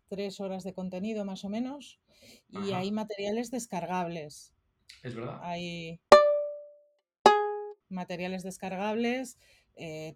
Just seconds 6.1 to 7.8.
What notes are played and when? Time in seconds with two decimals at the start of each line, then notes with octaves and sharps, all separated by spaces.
6.12 D5
7.26 G#4